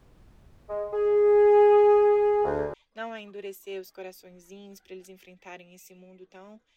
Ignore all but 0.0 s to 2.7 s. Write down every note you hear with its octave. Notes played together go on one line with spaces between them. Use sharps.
G#3
G#4
D2